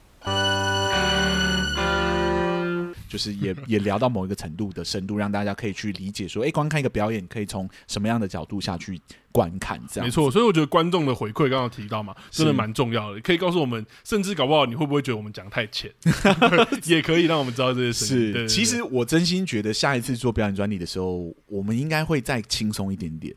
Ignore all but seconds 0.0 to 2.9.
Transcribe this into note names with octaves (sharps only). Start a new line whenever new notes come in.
G2 G3 F#6
D2 F#3 F#4 G4
F3 G3 F4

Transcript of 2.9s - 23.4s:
就是也 也聊到某一个程度的深度，让大家可以去理解说，哎，观看一个表演可以从什么样的角度下去。观看这样没错，所以我觉得观众的回馈刚刚提到嘛，真的蛮重要的。可以告诉我们，甚至搞不好你会不会觉得我们讲太浅，也可以让我们知道这些事。是，其实我真心觉得下一次做表演专利的时候，我们应该会再轻松一点点。